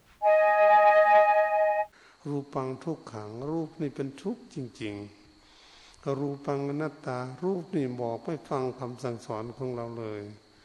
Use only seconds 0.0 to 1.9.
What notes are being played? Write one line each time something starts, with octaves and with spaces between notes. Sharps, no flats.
D#5 G#5